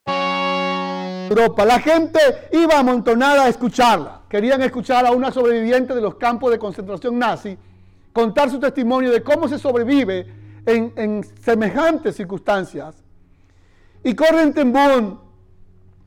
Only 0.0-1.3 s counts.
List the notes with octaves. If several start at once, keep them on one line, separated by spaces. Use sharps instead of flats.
F#3 C#4 C#5